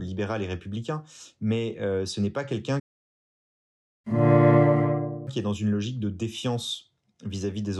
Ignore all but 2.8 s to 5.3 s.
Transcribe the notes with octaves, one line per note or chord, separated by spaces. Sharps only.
A#2 D3